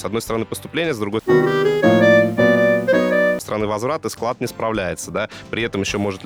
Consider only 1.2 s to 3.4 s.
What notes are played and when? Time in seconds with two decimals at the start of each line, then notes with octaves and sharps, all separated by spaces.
1.27 C3 D#3 G3 B3 F#4
1.42 F#4
1.46 G4
1.65 G#4
1.83 A2 F3 A#3 D#4 C#5
2.01 D5
2.38 A#2 F#3 B3 D5
2.56 D5
2.88 C5
2.92 F#3 B3 D#4 C#5
3.11 D5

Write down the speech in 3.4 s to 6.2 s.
стороны возврат, и склад не справляется. Да? При этом еще может